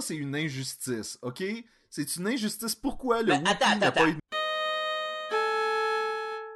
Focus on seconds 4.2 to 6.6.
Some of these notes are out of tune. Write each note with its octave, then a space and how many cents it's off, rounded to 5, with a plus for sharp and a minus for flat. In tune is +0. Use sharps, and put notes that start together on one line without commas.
C5 -20 D#5 +0
A4 +0 G#5 +15